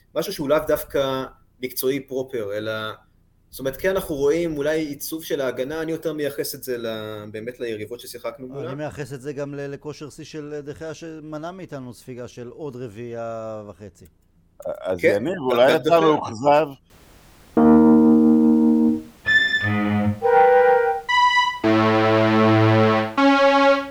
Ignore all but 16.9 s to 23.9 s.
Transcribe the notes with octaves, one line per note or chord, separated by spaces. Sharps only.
A#3 D#4 A#4
A6
G#2
A#4 B4 G5
B5
A2
C#4